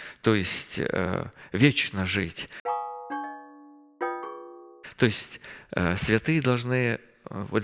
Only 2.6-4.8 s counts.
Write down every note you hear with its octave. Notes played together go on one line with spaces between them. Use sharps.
B4 F5 G#5 A#5 C#6 D#6
D4 C#5 C#6
D#5
F4 B4 C#5 D#5 G5 D#6
G#4 C#6